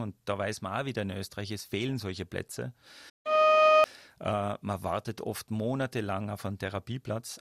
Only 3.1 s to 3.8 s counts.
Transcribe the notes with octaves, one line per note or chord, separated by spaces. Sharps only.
D#5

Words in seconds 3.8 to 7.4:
Äh, man wartet oft monatelang auf einen Therapieplatz.